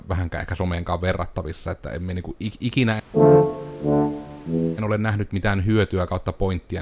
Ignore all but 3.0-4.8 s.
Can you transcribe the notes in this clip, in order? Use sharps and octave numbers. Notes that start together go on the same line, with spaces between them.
E2 D3 F3 A3
D2 D3 A3 D4
E2